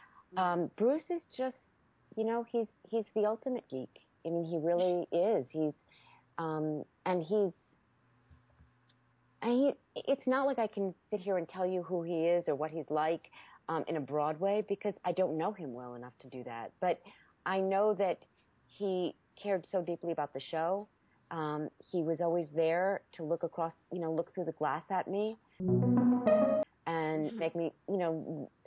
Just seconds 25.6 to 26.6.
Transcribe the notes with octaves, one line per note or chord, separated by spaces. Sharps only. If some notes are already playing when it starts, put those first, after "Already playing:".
Already playing: F#3
B2
B3
B3
B3
A3 D#5
C#4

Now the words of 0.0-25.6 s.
um, Bruce is just, you know, he's he's the ultimate geek. I mean, he really is. He's um, and he's he, it's not like I can sit here and tell you who he is or what he's like um, in a broad way because I don't know him well enough to do that. But I know that he cared so deeply about the show. Um, he was always there to look across, you know, look through the glass at me